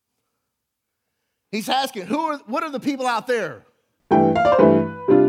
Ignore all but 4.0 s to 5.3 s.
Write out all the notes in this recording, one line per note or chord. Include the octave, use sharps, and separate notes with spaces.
G2 E3 A3 G5
F5
D5
C5
G2 E3 A3 B4
C3 G3 D4 F4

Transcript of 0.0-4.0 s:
He's asking, Who are, What are the people out there